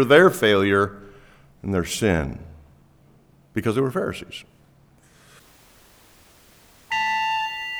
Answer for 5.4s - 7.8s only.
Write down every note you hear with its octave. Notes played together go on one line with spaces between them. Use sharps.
A5 B6 F7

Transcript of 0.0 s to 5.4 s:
their failure, and their sin because they were Pharisees.